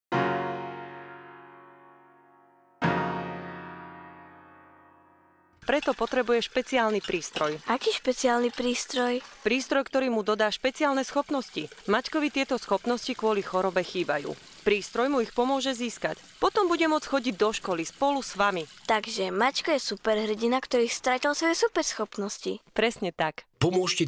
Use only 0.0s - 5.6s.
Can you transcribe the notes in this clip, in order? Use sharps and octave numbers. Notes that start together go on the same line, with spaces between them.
F#2 C#3 F#3 A#3 F4
F2 C#3 F#3 A#3 D#4